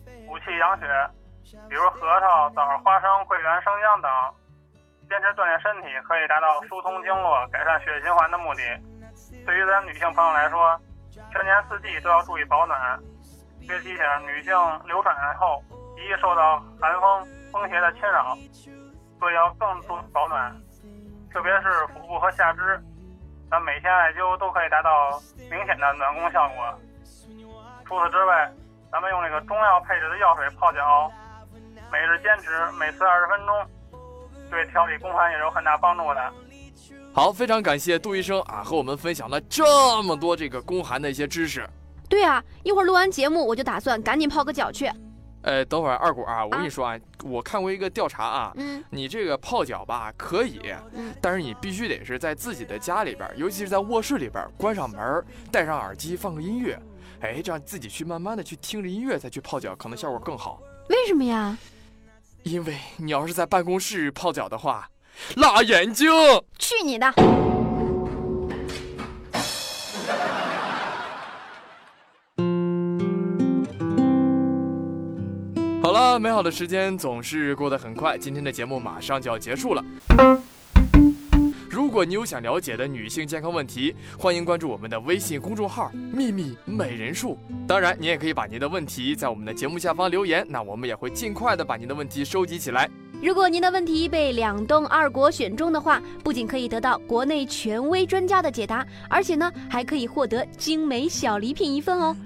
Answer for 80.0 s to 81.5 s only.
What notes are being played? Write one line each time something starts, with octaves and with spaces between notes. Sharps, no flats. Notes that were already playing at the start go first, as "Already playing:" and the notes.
A#3
C4
C4
D4
D4